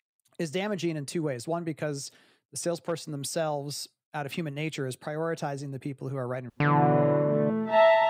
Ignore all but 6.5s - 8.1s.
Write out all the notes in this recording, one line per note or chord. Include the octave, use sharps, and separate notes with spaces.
B2 D3 E3 F#3
A3
E5 A5 A#5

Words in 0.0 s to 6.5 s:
is damaging in two ways. One, because the salesperson themselves, out of human nature, is prioritizing the people who are right in